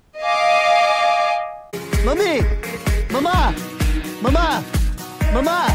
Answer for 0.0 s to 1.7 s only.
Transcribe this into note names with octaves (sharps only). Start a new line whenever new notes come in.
D#5 F5 G#5 D6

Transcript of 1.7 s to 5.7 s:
Mommy! Mama! Mama! Mama!